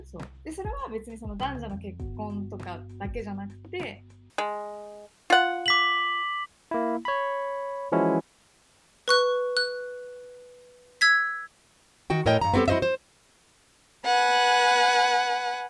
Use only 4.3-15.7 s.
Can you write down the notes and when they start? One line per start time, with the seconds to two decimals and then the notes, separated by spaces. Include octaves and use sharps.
4.38 G#3
5.30 F4 F#5
5.66 D6 B6 F#7
6.71 A#3 E4
7.05 C#5 B5
7.92 E3 F3 G#3 C#4 E4 F#4
9.08 B4 C#6 F#6
9.57 F#6
11.01 E6 G#6 B6
12.10 D#3 F#4 G5
12.26 A2 A#4 C#5 D#5 G5
12.41 G2 A#5
12.54 B3 C4 F4 G4 A4
12.68 E4 F#4 C5 D#5 E5
12.82 C5
14.05 B4 F#5 G#5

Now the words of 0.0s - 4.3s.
そうでそれは別にその男女の結婚とかだけじゃなくて